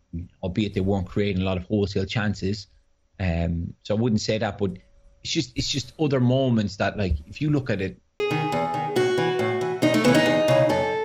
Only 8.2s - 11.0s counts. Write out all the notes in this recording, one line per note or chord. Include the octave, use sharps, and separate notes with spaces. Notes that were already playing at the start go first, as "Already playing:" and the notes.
Already playing: G#4
D#3
E2
D#3
A2 F#4
E3
A2
E3
E2 D#4
A3
C#3 E3 B3
D#4
E2
C#3 E3
F#2 A4